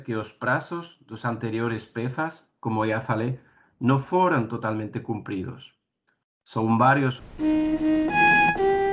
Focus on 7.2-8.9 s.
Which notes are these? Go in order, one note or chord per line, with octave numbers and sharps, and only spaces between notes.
D#4
D#4
G#5
G4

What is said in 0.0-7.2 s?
que os prazos dos anteriores pezas, como ya falei, non foran totalmente cumpridos. Son varios